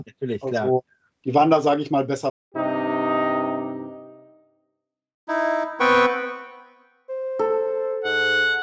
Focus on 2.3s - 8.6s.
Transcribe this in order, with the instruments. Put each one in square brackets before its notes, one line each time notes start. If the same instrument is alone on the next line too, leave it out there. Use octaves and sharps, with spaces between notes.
[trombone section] G2 C3 D#4 G4
[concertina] D#4 E4
B3 C4 B4 G5 C#6
[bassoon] C5
[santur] A4
[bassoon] G#2 [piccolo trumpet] F#5